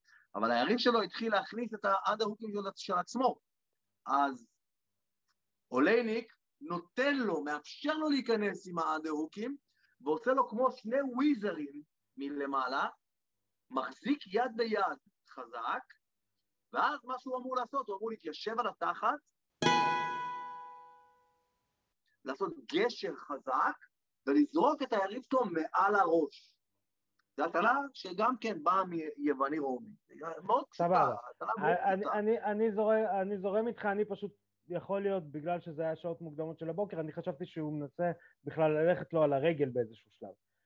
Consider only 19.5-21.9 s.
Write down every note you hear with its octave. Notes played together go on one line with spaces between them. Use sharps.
B4 G#5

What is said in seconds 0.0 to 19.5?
אבל היריב שלו התחיל להכניס את ה underhook ים של עצמו. אז אולייניק נותן לו, מאפשר לו להיכנס עם ה underhook ים, ועושה לו כמו שני whizzer ים מלמעלה, מחזיק יד ביד חזק, ואז מה שהוא אמור לעשות, הוא אמור להתיישב על התחת,